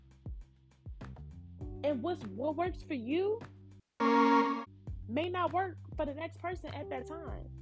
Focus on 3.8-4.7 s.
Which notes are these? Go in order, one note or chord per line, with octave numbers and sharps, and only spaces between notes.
A#3 C#4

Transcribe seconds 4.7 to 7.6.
may not work for the next person at that time.